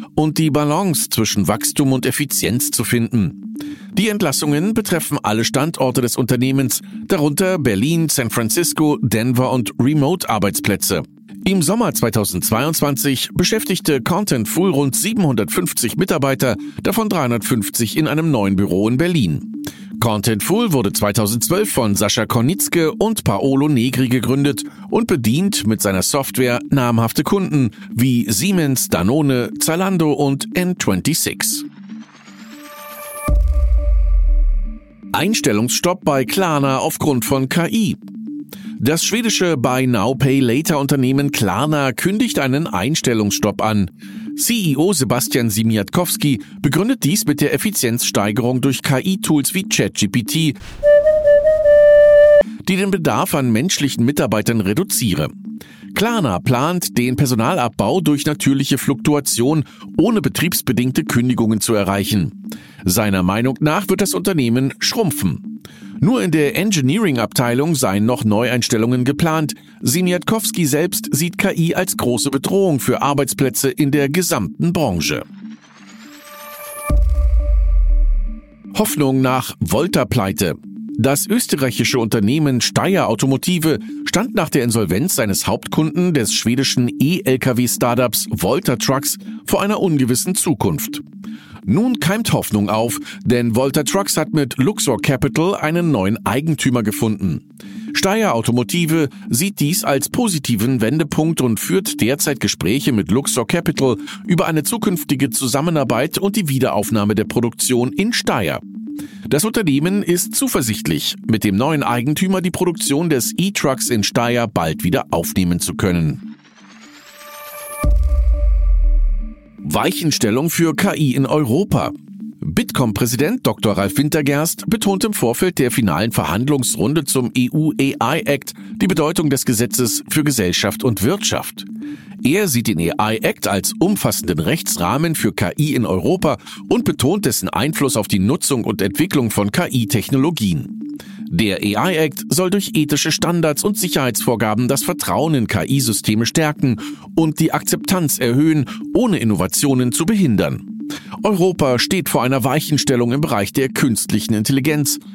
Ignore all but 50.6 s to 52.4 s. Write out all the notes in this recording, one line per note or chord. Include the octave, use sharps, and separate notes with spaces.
D5
D#5
D5
D#5
D5